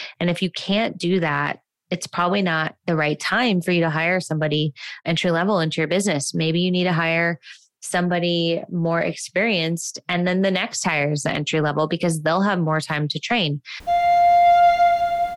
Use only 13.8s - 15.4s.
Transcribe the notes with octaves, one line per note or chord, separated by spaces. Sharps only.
F5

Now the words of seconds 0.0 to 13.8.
and if you can't do that it's probably not the right time for you to hire somebody entry level into your business. Maybe you need to hire somebody more experienced and then the next hire is the entry level because they'll have more time to train